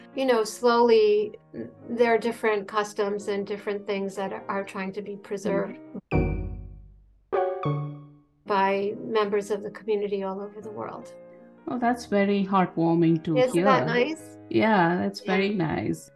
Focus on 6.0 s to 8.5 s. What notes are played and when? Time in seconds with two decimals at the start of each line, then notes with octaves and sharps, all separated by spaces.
6.11 G1 E2 D#3 F#3 F#4 D7
7.33 F#4 G4 C#5 F#5
7.63 D3 C#6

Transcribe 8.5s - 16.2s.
by members of the community all over the world. Oh, that's very heartwarming to Isn't hear. Isn't that nice? Yeah, that's yeah. very nice.